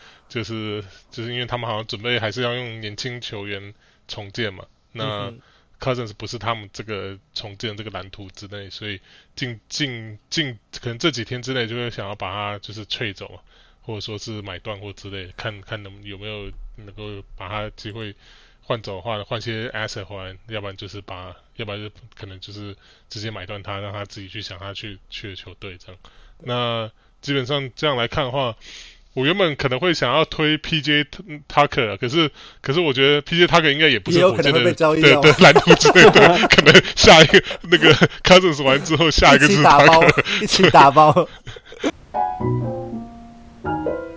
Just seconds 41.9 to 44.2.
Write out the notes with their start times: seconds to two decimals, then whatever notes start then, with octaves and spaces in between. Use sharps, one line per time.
42.14 F#5 G#5 B5
42.40 B1 B2 B5
42.61 A#2 C4
42.92 A#3
43.64 D#2 D#4 G#5 F6
43.85 E4 B4 C5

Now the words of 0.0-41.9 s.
就是就是因为他们好像准备还是要用年轻球员重建嘛，那 Cousins 不是他们这个重建这个蓝图之内，所以 近近近可能这几天之内就会想要把他就是 trade 走，或者说是买断或之类，看看能有没有能够把他机会 换走的话，换些 asset 回来，要不然就是把，要不然就可能就是 直接买断他，让他自己去想他去去的球队这样。那基本上这样来看的话，我原本可能会想要推 PJ Tucker，可是 可是我觉得 PJ Tucker 应该也不是火箭的，对对 蓝图之类的，可能下一个那个 Cousins 完之后，下一个是 Tucker，一起打包，